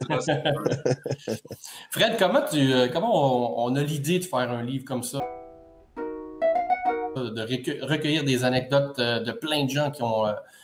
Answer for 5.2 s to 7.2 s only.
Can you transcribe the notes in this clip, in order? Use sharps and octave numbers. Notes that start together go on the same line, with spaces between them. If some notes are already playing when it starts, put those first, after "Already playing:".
Already playing: E4 G4 B4 F#5
D#4 F#4 A#4
E5
F5
F#5
D#4 F#4 A#4 F#5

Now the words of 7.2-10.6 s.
de recu- recueillir des anecdotes euh, de plein de gens qui ont euh,